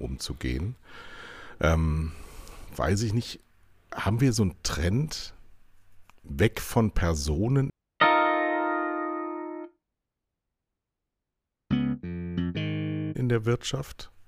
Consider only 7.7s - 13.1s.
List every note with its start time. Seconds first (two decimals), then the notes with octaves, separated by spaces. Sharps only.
8.01 D#4 F4 A4 A#4 D#5
11.70 C#2 B3
12.03 F2
12.37 F2
12.55 G#2 D#3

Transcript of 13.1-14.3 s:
in der Wirtschaft